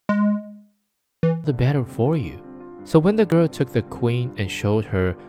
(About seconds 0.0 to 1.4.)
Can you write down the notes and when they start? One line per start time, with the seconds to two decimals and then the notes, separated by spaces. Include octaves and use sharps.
0.09 G#3
1.23 E3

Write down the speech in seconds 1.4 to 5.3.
the better for you. So when the girl took the queen and showed her